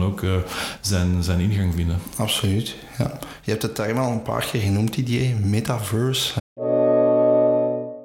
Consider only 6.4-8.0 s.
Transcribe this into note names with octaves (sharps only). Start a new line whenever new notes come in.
B2 D4 A4 C#5 D#5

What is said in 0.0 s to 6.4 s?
ook zijn, zijn ingang vinden. Absoluut. Je hebt het term al een paar keer genoemd, idee, metaverse.